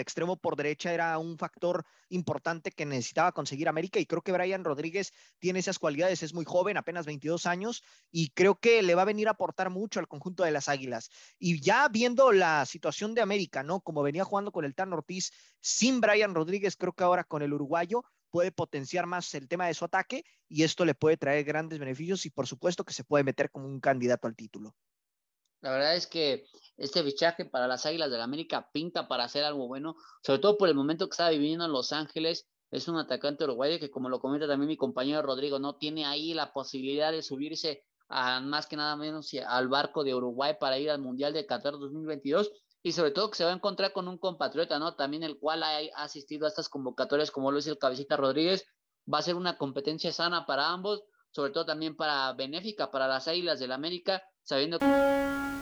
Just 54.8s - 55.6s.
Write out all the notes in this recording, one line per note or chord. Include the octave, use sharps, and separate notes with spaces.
C#4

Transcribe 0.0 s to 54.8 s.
extremo por derecha era un factor importante que necesitaba conseguir América y creo que Brian Rodríguez tiene esas cualidades, es muy joven, apenas 22 años y creo que le va a venir a aportar mucho al conjunto de las Águilas. Y ya viendo la situación de América, ¿no? Como venía jugando con el Tan Ortiz sin Brian Rodríguez, creo que ahora con el uruguayo puede potenciar más el tema de su ataque y esto le puede traer grandes beneficios y por supuesto que se puede meter como un candidato al título. La verdad es que este fichaje para las Águilas del la América pinta para hacer algo bueno, sobre todo por el momento que está viviendo en Los Ángeles. Es un atacante uruguayo que, como lo comenta también mi compañero Rodrigo, no tiene ahí la posibilidad de subirse a más que nada menos al barco de Uruguay para ir al Mundial de Qatar 2022 y sobre todo que se va a encontrar con un compatriota, ¿no? También el cual ha asistido a estas convocatorias como lo es el Cabecita Rodríguez. Va a ser una competencia sana para ambos, sobre todo también para benéfica para las Águilas del la América sabiendo